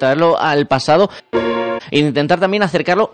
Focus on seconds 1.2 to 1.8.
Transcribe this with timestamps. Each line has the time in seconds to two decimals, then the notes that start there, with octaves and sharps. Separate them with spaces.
1.33 A#3 F4 A#4 C#5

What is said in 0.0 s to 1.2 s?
traerlo al pasado